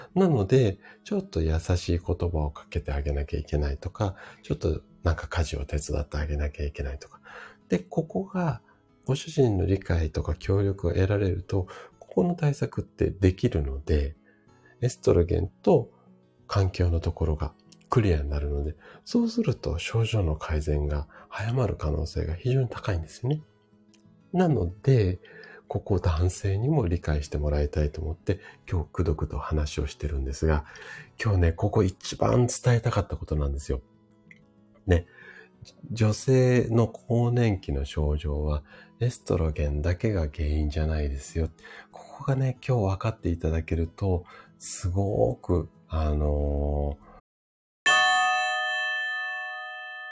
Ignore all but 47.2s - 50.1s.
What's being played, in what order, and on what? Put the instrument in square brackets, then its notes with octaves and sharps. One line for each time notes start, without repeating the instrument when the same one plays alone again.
[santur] D#5 F#5 C#6 [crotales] A6 E7 G7